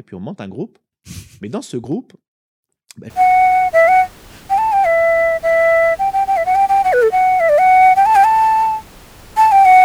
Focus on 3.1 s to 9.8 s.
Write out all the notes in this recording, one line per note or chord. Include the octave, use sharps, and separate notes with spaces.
F#5
E5
F#5
G5
A5
G5
E5
E5
G5
G5
G5
E5
F#5
G5
G5
F#5
B4
A4
F#5
E5
D5
F#5
G5
A5
G5
A5
A5
G5
F#5